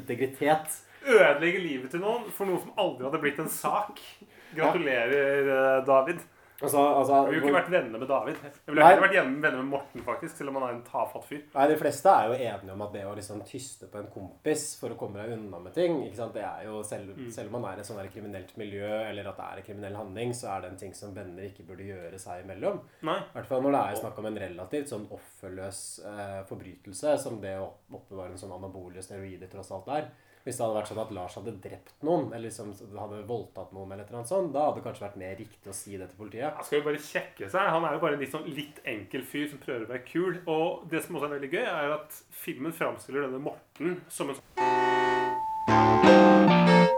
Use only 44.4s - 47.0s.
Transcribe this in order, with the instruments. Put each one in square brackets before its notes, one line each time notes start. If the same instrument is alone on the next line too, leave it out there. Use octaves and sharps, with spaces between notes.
[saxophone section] C3 D#4 F#4 [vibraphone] A5
[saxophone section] D2 [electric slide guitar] A2 [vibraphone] G5 A5 C6
[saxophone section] G2 D#3 F3 [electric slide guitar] G3 D#4 [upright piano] F#4 C5
[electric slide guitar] F3 D5 [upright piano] A5
[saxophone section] A#3 A4 [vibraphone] C5 A#5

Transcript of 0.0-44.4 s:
integritet. Ødelegge livet til noen for noe som aldri hadde blitt en sak. Gratulerer, eh, David. Altså, altså, Jeg ville jo ikke vært venner med David. Jeg ville heller vært venner med Morten, faktisk, selv om han er en tafatt fyr. Nei, De fleste er jo enige om at det å liksom tyste på en kompis for å komme deg unna med ting det er jo Selv, selv om man er i et kriminelt miljø, eller at det er en kriminell handling, så er det en ting som venner ikke burde gjøre seg imellom. I hvert fall når det er snakk om en relativt sånn offerløs eh, forbrytelse, som det å oppbevare en sånn anabole steroider tross alt er. Hvis det hadde vært sånn at Lars hadde drept noen, eller liksom hadde voldtatt noen, eller et eller annet sånt, da hadde det kanskje vært mer riktig å si det til politiet. Han skal jo bare kjekke seg. Han er jo bare en litt, sånn litt enkel fyr som prøver å være kul. Og det som også er veldig gøy, er at filmen framstiller denne Morten som en